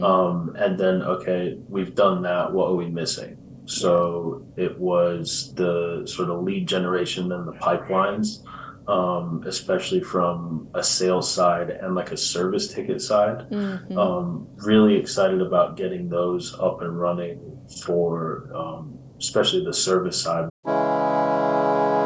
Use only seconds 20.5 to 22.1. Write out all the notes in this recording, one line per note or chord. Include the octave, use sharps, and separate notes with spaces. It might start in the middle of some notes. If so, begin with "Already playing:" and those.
C#3 E3 G#3 C#4 E4